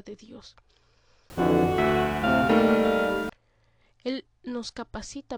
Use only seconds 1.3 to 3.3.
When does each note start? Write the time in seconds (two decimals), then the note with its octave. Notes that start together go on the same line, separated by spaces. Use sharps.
1.38 F2 D3 E3 F#4
1.78 D2 E5
2.23 A2 C3 F5
2.49 G3 A3 A#3 D#4
2.84 F5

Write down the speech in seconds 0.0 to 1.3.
de Dios.